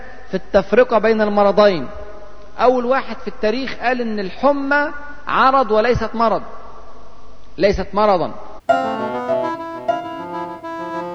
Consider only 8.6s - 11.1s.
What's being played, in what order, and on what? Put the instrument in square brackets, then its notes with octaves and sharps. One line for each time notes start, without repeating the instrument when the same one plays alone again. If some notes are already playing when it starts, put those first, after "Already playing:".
[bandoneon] C4 [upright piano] F5
[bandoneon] A3
B2
B3
[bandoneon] B2 [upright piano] E5
[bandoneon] E4
E4
B2
[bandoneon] E4 [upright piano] F5
[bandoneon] E4
F3
E4
E4
E4
F3
F3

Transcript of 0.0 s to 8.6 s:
في التفرقة بين المرضين. أول واحد في التاريخ قال إن الحمى عرض وليست مرض. ليست مرضا.